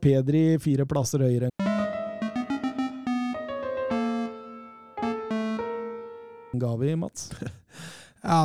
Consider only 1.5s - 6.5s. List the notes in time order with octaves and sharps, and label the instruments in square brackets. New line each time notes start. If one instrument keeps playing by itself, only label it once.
[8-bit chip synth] G3
[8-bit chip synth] G#3 [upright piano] E5
[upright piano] D#5
E5
[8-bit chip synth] A3
B3
C#4
C4
C4
B3
[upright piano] D#5
C#5
C5
C5
[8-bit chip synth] A#3 [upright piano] A4
[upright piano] G#4
[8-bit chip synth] A#3 [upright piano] A4
[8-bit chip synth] A3
[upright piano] A#4